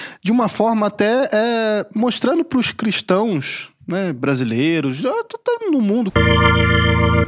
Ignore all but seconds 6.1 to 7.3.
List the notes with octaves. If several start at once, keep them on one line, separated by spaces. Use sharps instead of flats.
E2 A2 A#4 D5 C6